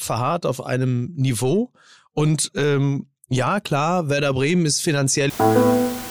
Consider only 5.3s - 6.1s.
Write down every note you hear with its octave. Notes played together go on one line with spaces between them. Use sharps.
A2
B3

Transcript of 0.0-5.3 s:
verharrt auf einem Niveau. Und ähm, ja, klar, Werder Bremen ist finanziell